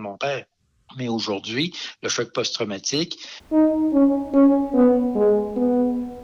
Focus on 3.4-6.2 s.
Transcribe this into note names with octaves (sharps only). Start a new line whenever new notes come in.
D#4
C#4
C#4
B3
G#3
B3